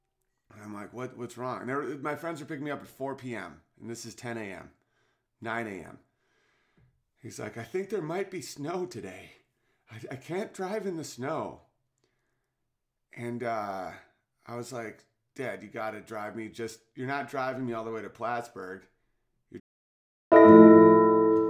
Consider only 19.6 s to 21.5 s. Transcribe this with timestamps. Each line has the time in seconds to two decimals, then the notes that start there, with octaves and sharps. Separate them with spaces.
20.32 E4 A4 D#5 E5 A#6
20.45 A2 F3